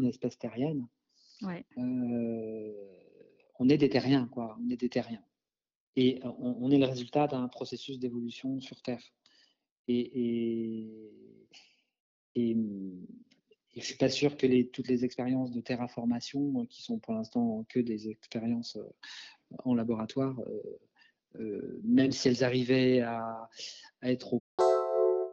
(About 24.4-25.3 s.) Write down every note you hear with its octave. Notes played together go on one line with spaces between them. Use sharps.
F#4 A4 C5 E5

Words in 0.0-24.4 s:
espèce terrienne. Ouais. Euh, on est des terriens, quoi. On est des terriens. Et on, on est le résultat d'un processus d'évolution sur Terre. Et, et, et, je suis pas sûr que les, toutes les expériences de terraformation, euh, qui sont pour l'instant que des expériences euh, en laboratoire, euh, même si elles arrivaient à, être au